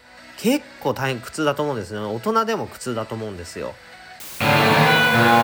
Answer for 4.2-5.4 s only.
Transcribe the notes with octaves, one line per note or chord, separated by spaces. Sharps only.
A2 D3
A3 A#3
D#2 D#3
B4
A#2